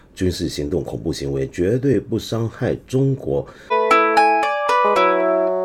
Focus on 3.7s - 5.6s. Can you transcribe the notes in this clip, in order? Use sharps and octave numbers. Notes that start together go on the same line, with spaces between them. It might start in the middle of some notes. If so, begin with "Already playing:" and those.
Already playing: A3 B4
E4
G#5
D5
B4
G#3
F#3 E4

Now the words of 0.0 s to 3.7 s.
军事行动、恐怖行为，绝对不伤害中国